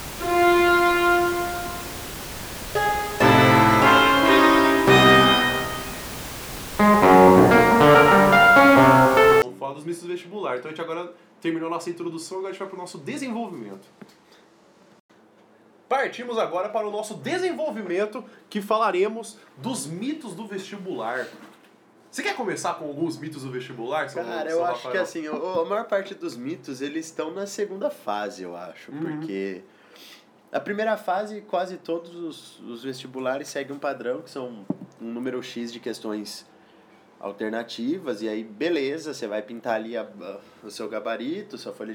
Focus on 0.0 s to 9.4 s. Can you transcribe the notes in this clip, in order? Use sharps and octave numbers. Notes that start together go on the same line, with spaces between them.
F4
G#4
A2 C3 F3 D#4 E4 A5
C#4 F4 C5
D#4 E4 G4
C2 C3 B3 G4 D#5
G#3
F#2
B1
A#3
D3
A#4
G3
F5
C#4
C3
A4